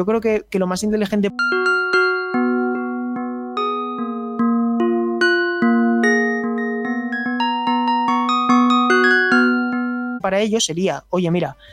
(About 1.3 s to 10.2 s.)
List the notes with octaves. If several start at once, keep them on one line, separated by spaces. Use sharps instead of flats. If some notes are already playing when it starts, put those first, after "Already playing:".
Already playing: B3
F6
F#4
F6
F#4 F6
B3
F#4
B3
G#4 D#6
A#3
A#3
F4
F4 F#6
A#3
G#4 A#6
A#3
A#6
B3 A#6
G#6
B3
A#5
B3 A#5
A#5
B3 C#6
D#6
B3 C#6
D#6
F#4 F#6
G#6
F#6
B3 F6
B3